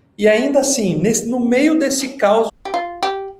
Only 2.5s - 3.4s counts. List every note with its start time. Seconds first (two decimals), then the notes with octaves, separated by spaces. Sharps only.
2.65 G4
2.74 F4
3.03 G4